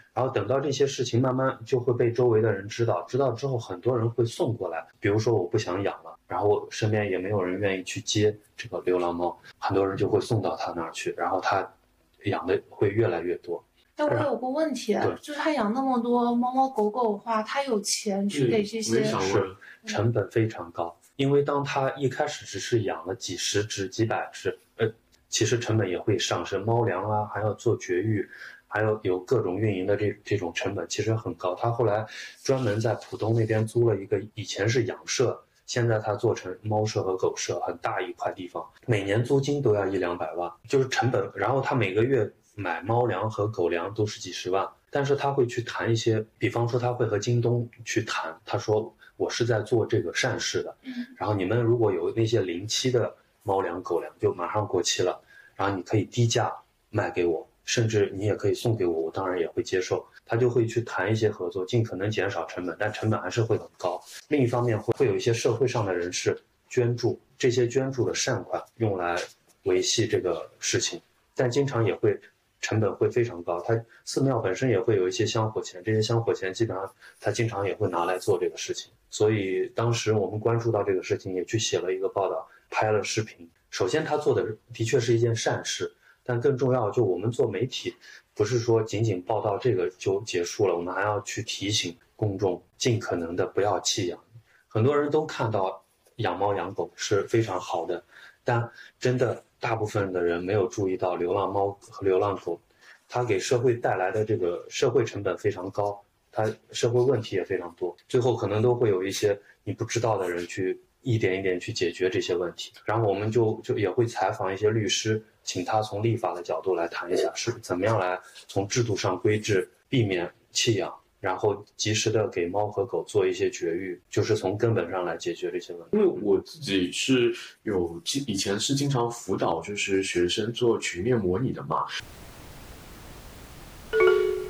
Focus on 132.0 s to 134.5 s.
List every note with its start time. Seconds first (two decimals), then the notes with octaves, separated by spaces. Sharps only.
133.93 A4
134.00 F#4
134.07 G#4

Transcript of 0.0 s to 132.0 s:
然后等到这些事情慢慢就会被周围的人知道，知道之后，很多人会送过来。比如说我不想养了，然后身边也没有人愿意去接这个流浪猫，很多人就会送到他那儿去，然后他养的会越来越多。但我有个问题，就是他养那么多猫猫狗狗的话，他有钱去给这些？是成本非常高。因为当他一开始只是养了几十只、几百只，呃，其实成本也会上升，猫粮啊，还要做绝育，还有有各种运营的这这种成本，其实很高。他后来专门在浦东那边租了一个，以前是养舍，现在他做成猫舍和狗舍，很大一块地方，每年租金都要一两百万，就是成本。然后他每个月买猫粮和狗粮都是几十万，但是他会去谈一些，比方说他会和京东去谈，他说。我是在做这个善事的，然后你们如果有那些临期的猫粮、狗粮，就马上过期了，然后你可以低价卖给我，甚至你也可以送给我，我当然也会接受。他就会去谈一些合作，尽可能减少成本，但成本还是会很高。另一方面，会会有一些社会上的人士捐助，这些捐助的善款用来维系这个事情，但经常也会。成本会非常高，它寺庙本身也会有一些香火钱，这些香火钱基本上他经常也会拿来做这个事情。所以当时我们关注到这个事情，也去写了一个报道，拍了视频。首先他做的的确是一件善事，但更重要就我们做媒体，不是说仅仅报道这个就结束了，我们还要去提醒公众，尽可能的不要弃养。很多人都看到养猫养狗是非常好的，但真的。大部分的人没有注意到流浪猫和流浪狗，它给社会带来的这个社会成本非常高，它社会问题也非常多，最后可能都会有一些你不知道的人去一点一点去解决这些问题。然后我们就就也会采访一些律师，请他从立法的角度来谈一下，是怎么样来从制度上规制，避免弃养。然后及时的给猫和狗做一些绝育，就是从根本上来解决这些问题。因为我自己是有以前是经常辅导，就是学生做群面模拟的嘛。